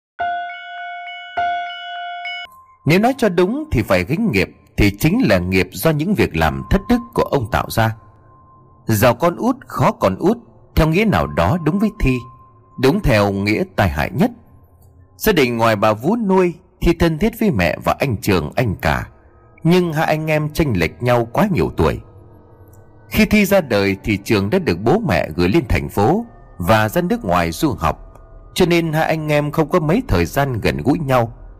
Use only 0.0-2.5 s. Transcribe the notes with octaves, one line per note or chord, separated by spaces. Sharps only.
F5 F#6
C#7 F#7
F#6
C#7 F#7
F5 F#6
C#7 F#7
F#6
C#7 F#7